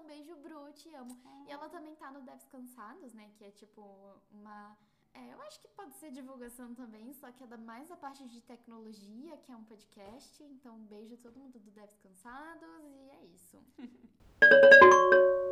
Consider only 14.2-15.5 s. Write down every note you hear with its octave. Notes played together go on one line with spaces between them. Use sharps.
D5
C#5
C#5
D5
F#4
C#6
C#5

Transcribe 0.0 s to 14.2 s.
Beijo, Bru, te amo. E ela também tá no Devs Cansados, né? Que é tipo uma. É, eu acho que pode ser divulgação também, só que é da mais a parte de tecnologia, que é um podcast. Então, beijo a todo mundo do Devs Cansados e é isso.